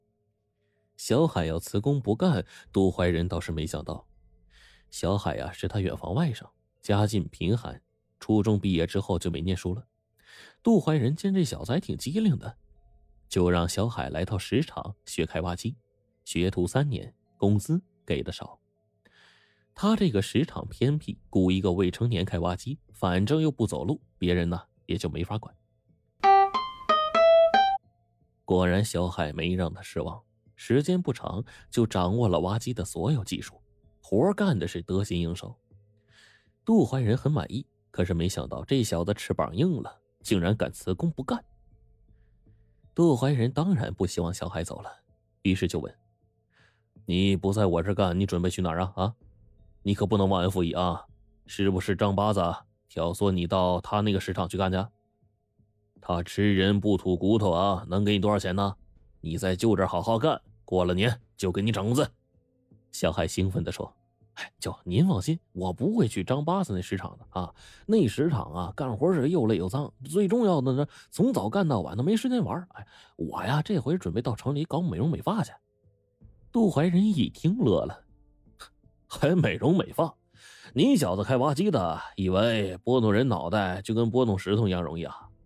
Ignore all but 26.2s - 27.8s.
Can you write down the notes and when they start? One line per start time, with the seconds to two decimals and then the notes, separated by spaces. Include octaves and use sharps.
26.24 G4
26.54 C6
26.89 D#5
27.15 E5
27.54 G5